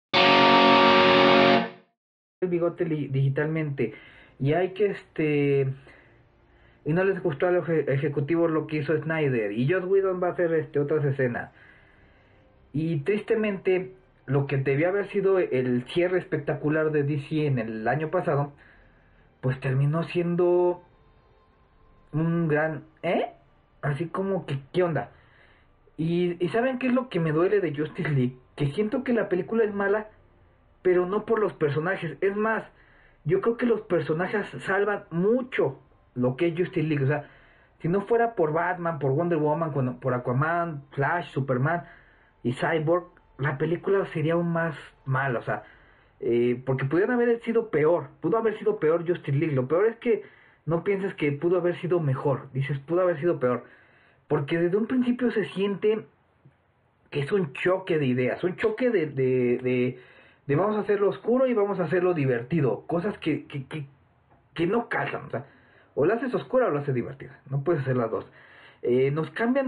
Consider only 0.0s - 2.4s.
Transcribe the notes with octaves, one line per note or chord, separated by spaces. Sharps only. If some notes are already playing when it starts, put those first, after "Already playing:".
F#3 A#3